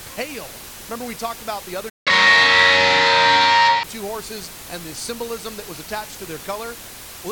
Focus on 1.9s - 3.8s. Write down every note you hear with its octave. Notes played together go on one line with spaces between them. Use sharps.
A#4 C#5